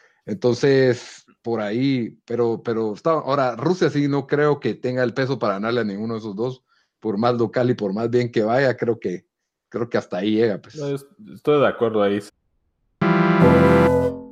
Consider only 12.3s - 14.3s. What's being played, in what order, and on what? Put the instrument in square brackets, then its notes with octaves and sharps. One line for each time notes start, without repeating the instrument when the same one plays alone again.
[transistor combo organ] E3 F3 G3
[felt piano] F1 [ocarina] B4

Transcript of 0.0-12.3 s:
Entonces, por ahí, pero, pero está, ahora Rusia sí no creo que tenga el peso para ganarle a ninguno de esos dos, por más local y por más bien que vaya, creo que, creo que hasta ahí llega. Pues. estoy de acuerdo ahí.